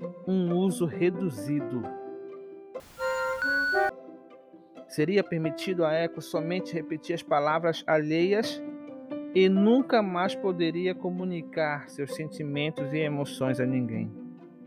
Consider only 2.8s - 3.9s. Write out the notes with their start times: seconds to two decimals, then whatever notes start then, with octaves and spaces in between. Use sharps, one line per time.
2.98 C5 A#5 F6
3.42 C#4 F#6
3.72 F#4 G4 D#5